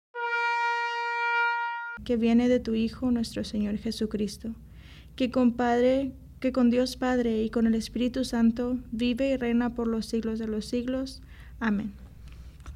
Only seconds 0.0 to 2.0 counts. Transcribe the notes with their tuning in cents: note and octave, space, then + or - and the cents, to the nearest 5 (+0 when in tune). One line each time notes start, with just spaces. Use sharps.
A#4 +20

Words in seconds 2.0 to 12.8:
que viene de tu Hijo nuestro Señor Jesucristo, que con Padre, que con Dios Padre y con el Espíritu Santo vive y reina por los siglos de los siglos. Amén.